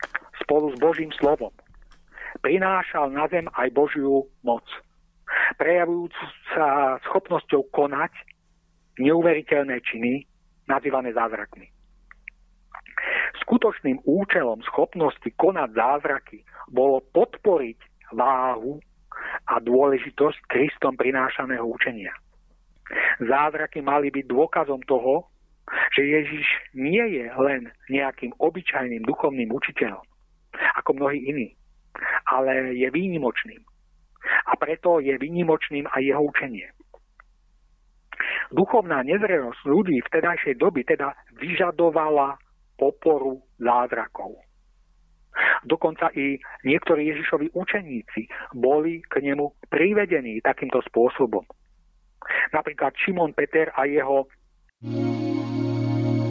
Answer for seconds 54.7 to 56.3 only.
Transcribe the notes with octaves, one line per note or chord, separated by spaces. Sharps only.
A#2 C#4 D#4 F4 C#7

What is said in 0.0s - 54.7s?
spolu s Božím slovom prinášal na zem aj Božiu moc, prejavujúcu sa schopnosťou konať neuveriteľné činy, nazývané zázrakmi. Skutočným účelom schopnosti konať zázraky bolo podporiť váhu a dôležitosť Kristom prinášaného učenia. Zázraky mali byť dôkazom toho, že Ježiš nie je len nejakým obyčajným duchovným učiteľom, ako mnohí iní, ale je výnimočným. A preto je výnimočným aj jeho učenie. Duchovná nezrelosť ľudí v tedajšej doby teda vyžadovala oporu zázrakov. Dokonca i niektorí Ježišovi učeníci boli k nemu privedení takýmto spôsobom. Napríklad Šimon Peter a jeho